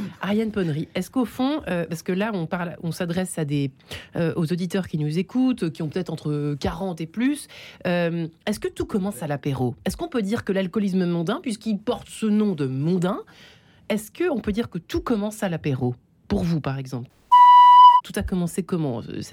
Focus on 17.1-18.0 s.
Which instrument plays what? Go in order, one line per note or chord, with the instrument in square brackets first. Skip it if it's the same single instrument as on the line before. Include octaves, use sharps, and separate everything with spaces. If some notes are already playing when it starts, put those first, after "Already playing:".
[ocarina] B5